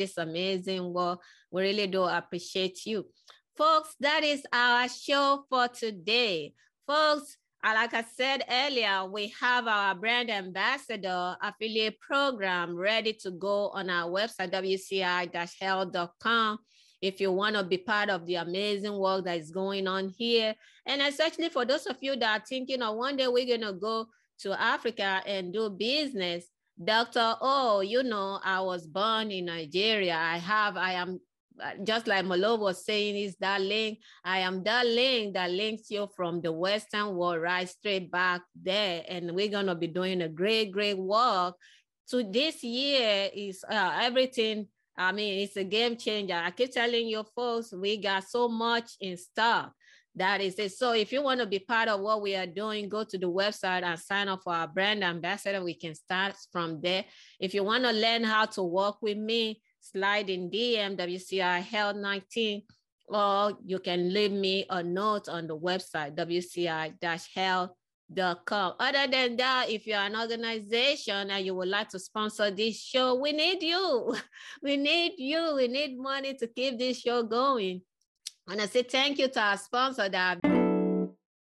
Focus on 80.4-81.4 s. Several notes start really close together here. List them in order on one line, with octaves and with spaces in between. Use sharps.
D4 F#3 E4 B3 A4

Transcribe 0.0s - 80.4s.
this amazing work. We really do appreciate you. Folks, that is our show for today. Folks, uh, like I said earlier, we have our brand ambassador affiliate program ready to go on our website, wci-health.com. If you want to be part of the amazing work that is going on here. And especially for those of you that are thinking, oh, one day we're going to go to Africa and do business, Doctor, oh, you know, I was born in Nigeria. I have, I am, just like Malo was saying, is that link. I am that link that links you from the Western world right straight back there. And we're going to be doing a great, great work. So this year is uh, everything. I mean, it's a game changer. I keep telling you folks, we got so much in stock. That is it. So if you want to be part of what we are doing, go to the website and sign up for our brand ambassador. We can start from there. If you want to learn how to work with me, slide in DM WCI Health 19, or you can leave me a note on the website WCI-health.com. Other than that, if you're an organization and you would like to sponsor this show, we need you. We need you. We need money to keep this show going And I say thank you to our sponsor that have